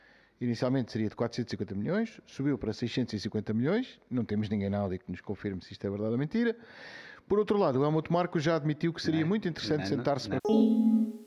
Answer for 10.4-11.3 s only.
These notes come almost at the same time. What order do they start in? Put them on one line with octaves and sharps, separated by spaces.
G#4 A3 C#4 C4 A#3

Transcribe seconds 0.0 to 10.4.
inicialmente seria de 450 milhões, subiu para 650 milhões, não temos ninguém na Audi que nos confirme se isto é verdade ou mentira. Por outro lado, o Helmut Marko já admitiu que seria nem, muito interessante sentar-se para